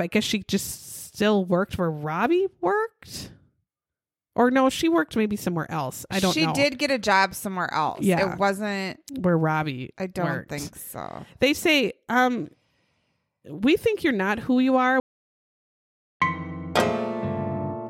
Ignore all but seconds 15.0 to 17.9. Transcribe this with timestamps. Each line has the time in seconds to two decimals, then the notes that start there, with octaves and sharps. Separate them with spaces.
16.22 F2 D#3 E3 C6 B6 C#7
16.75 A#2 F3 G#3 A3 C5
17.23 C#2 G2 D3